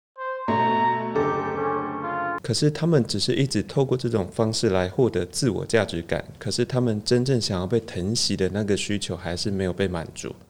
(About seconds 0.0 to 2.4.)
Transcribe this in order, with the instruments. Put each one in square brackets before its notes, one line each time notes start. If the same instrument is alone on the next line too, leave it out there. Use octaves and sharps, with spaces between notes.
[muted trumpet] C5
[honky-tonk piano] B2 A3 [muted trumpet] A#5
[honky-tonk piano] F#1 D2 A4 [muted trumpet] G4
[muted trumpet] C#4
F4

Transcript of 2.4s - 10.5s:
可是他们只是一直透过这种方式来获得自我价值感，可是他们真正想要被疼惜的那个需求还是没有被满足。